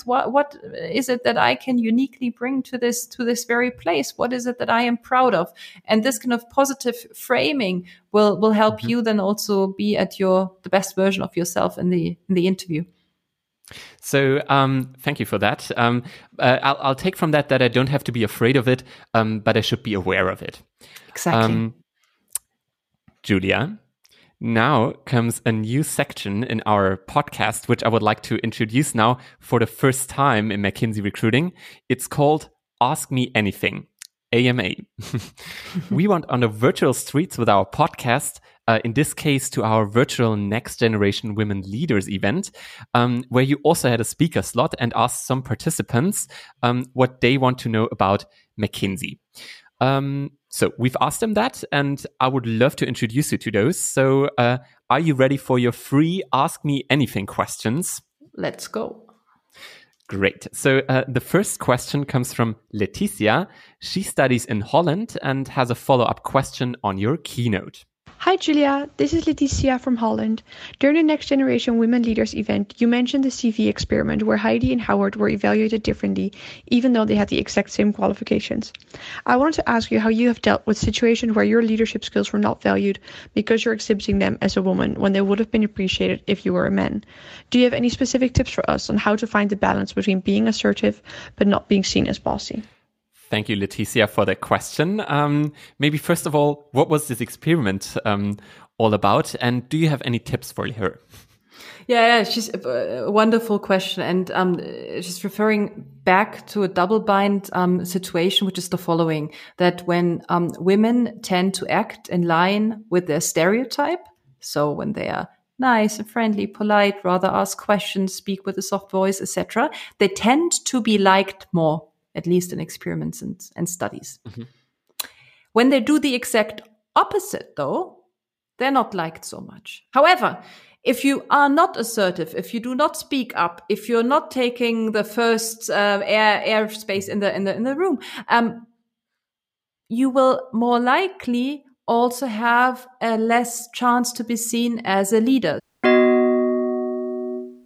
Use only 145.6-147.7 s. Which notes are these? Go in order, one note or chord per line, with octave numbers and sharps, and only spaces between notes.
B3 F#4 D#5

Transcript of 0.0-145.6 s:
What what is it that I can uniquely bring to this to this very place? What is it that I am proud of? And this kind of positive framing will will help mm-hmm. you then also be at your the best version of yourself in the in the interview. So um, thank you for that. Um, uh, I'll, I'll, take from that that I don't have to be afraid of it, um, but I should be aware of it. Exactly. Um, Julia, now comes a new section in our podcast, which I would like to introduce now for the first time in McKinsey Recruiting. It's called Ask Me Anything. AMA. we went on the virtual streets with our podcast, uh, in this case to our virtual Next Generation Women Leaders event, um, where you also had a speaker slot and asked some participants um, what they want to know about McKinsey. Um, so we've asked them that, and I would love to introduce you to those. So, uh, are you ready for your free Ask Me Anything questions? Let's go. Great. So uh, the first question comes from Leticia. She studies in Holland and has a follow up question on your keynote. Hi Julia, this is Leticia from Holland. During the Next Generation Women Leaders event, you mentioned the CV experiment where Heidi and Howard were evaluated differently, even though they had the exact same qualifications. I wanted to ask you how you have dealt with situations where your leadership skills were not valued because you're exhibiting them as a woman when they would have been appreciated if you were a man. Do you have any specific tips for us on how to find the balance between being assertive but not being seen as bossy? Thank you, Leticia, for the question. Um, maybe first of all, what was this experiment um, all about? And do you have any tips for her? Yeah, yeah, she's a, wonderful question, and um, she's referring back to a double bind um, situation, which is the following: that when um, women tend to act in line with their stereotype, so when they are nice and friendly, polite, rather ask questions, speak with a soft voice, etc., they tend to be liked more at least in experiments and, and studies. Mm-hmm. When they do the exact opposite, though, they're not liked so much. However, if you are not assertive, if you do not speak up, if you're not taking the first uh, air airspace in the in the in the room, um, you will more likely also have a less chance to be seen as a leader.